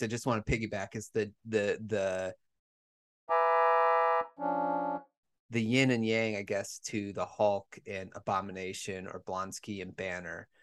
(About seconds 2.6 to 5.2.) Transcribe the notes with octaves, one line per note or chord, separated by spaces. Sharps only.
B4 E5 G#5 A#5 D6
F3 C#4 D4